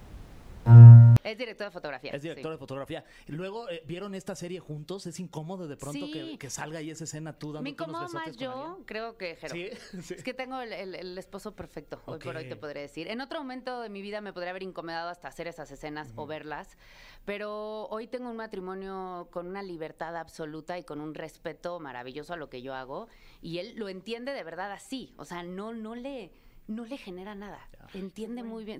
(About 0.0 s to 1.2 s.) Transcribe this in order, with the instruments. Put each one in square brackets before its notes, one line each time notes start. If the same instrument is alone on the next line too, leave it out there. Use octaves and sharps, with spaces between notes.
[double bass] A#2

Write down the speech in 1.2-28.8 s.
es director de fotografía. Es director sí. de fotografía. Luego, eh, ¿vieron esta serie juntos? Es incómodo de pronto Sí. que, que salga ahí esa escena tú dando Me besotes más yo, alguien. creo que Jero. Sí, sí. Es que tengo el, el- el esposo perfecto, hoy por hoy te podría decir. En otro momento de mi vida me podría haber incomodado hasta hacer esas escenas o verlas, pero hoy tengo un matrimonio con una libertad absoluta y con un respeto maravilloso a lo que yo hago y él lo entiende de verdad así, o sea, no, no le... No le genera nada. Entiende muy bien.